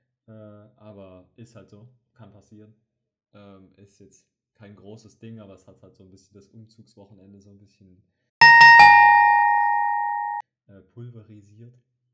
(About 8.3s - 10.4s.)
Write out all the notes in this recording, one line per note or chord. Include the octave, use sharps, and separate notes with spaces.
A#5 A#6
A#5 A#6
G#5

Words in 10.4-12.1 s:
äh, pulverisiert.